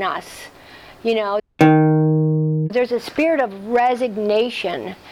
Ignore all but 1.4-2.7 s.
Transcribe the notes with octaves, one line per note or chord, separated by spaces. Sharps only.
D#3